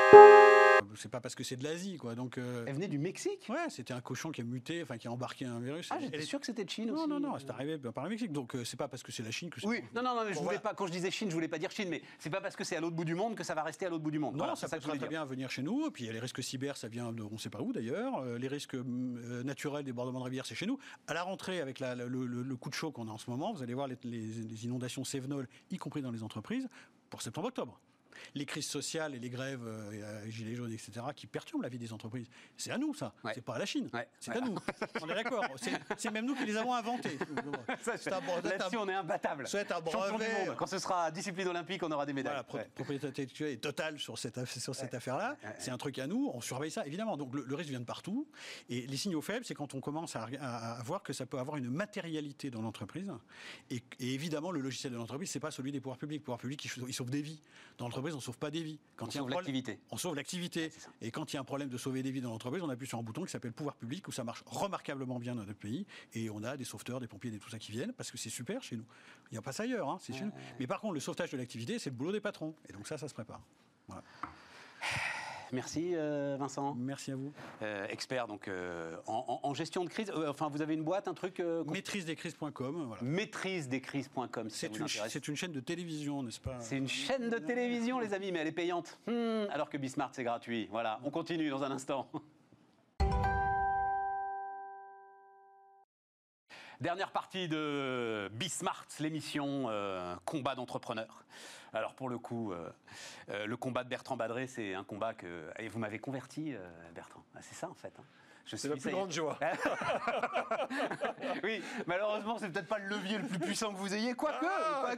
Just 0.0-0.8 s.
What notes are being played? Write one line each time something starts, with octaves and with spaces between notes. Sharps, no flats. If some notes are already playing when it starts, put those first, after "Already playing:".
Already playing: G4 C5 D#5 G#5
G#4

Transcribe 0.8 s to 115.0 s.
c'est pas, parce que c'est de l'Asie, quoi. Donc, euh, Elle venait du Mexique? Ouais, c'était un cochon qui a muté, enfin qui a embarqué un virus. Ah, j'étais est- sûr que c'était de Chine aussi. Non, non, non, c'est arrivé par le Mexique. Donc euh, c'est pas parce que c'est la Chine que c'est. Oui, non, non, non, mais je voulais pas, quand je disais Chine, je voulais pas dire Chine, mais c'est pas parce que c'est à l'autre bout du monde que ça va rester à l'autre bout du monde. Non, Voilà, ça c'est peut très dire. bien venir chez nous. Et puis il y a les risques cyber, ça vient de on ne sait pas où d'ailleurs. Euh, les risques euh, naturels, débordements de rivière, c'est chez nous. À la rentrée, avec la- le, le- le coup de chaud qu'on a en ce moment, vous allez voir les, les- les inondations sévenoles, y compris dans les entreprises, pour septembre-octobre. Les crises sociales et les grèves, euh, et, gilets jaunes, etc., qui perturbent la vie des entreprises. C'est à nous, ça. Ouais. C'est pas à la Chine. Ouais. C'est Ouais. à nous. On est d'accord. C'est- même nous qui les avons inventés. Là-dessus, on est imbattable. c'est un Champion du brevet. monde. Quand ce sera discipline olympique, on aura des médailles. Voilà, pro- propriété intellectuelle est totale sur cette, sur cette affaire-là. C'est un truc à nous, on surveille ça, évidemment. Donc le, le risque vient de partout. Et les signaux faibles, c'est quand on commence à, à- à voir que ça peut avoir une matérialité dans l'entreprise. Et, et évidemment, le logiciel de l'entreprise, c'est pas celui des pouvoirs publics. Les pouvoirs publics, ils, ils sauvent des vies. Dans l'entreprise, on sauve pas des vies. Quand On il y a sauve l'activité. On sauve l'activité. Et quand il y a un problème de sauver des vies dans l'entreprise, on appuie sur un bouton qui s'appelle pouvoir public, où ça marche remarquablement bien dans notre pays. Et on a des sauveteurs, des pompiers, des tout ça qui viennent, parce que c'est super chez nous. Il n'y a pas ça ailleurs, hein, c'est chez nous. Mais par contre, le sauvetage de l'activité, c'est le boulot des patrons. Et donc ça, ça se prépare. Voilà. Merci euh, Vincent. Merci à vous. Euh, expert donc euh, en, gestion de crise. Enfin, vous avez une boîte, un truc voilà. maîtrise des crises.com si ça C'est vous une, intéresse. c'est une chaîne de télévision, n'est-ce pas? C'est une chaîne de télévision, les amis, mais elle est payante. Hmm, alors que Bismart, c'est gratuit. Voilà, on continue dans un instant. Dernière partie de Bismart, l'émission euh, combat d'entrepreneurs. Alors pour le coup, euh, euh, le combat de Bertrand Badré, c'est un combat que et vous m'avez converti, Bertrand. Ah, c'est ça en fait. hein. C'est la plus grande joie. oui, malheureusement, c'est peut-être pas le levier le plus puissant que vous ayez, quoique, Ah,